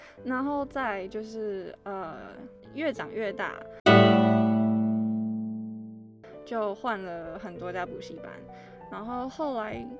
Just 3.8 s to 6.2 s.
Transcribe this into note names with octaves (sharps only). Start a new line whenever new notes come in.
A2 G3 E5 F#5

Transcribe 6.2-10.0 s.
就换了很多家补习班。然后后来